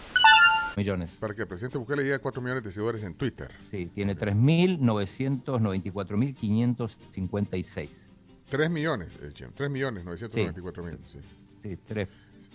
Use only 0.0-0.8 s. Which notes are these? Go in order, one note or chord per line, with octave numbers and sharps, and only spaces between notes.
F#6
A5
F6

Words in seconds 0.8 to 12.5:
millones. para que el presidente Bukele llegue a 4 millones de seguidores en Twitter. Sí, tiene 3.994.556. 3 millones, eh, Chem, 3 millones 994 mil. Sí. Sí, 3